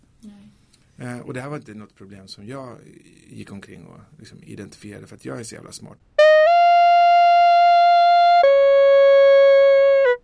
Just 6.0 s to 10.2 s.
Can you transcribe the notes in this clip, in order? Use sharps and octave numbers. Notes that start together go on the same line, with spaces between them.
D#5
F5
C#5
B4